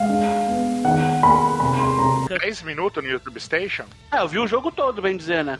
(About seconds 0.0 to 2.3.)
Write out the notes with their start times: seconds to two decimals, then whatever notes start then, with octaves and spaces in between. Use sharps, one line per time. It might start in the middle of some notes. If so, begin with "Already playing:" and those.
Already playing: G#3 F5
0.08 D4
0.47 B3
0.84 D#3 F#5
1.22 A#3 B5
1.60 C3 B5
1.79 C6
1.99 C3 A#5